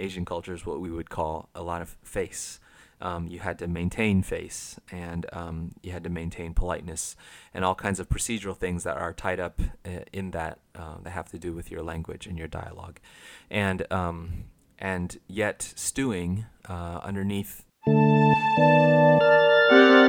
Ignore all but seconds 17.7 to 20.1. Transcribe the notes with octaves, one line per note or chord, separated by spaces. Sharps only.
D3 A3 A5
D#3 B3 D5
A#4 F6 A6
C4 G4 F#5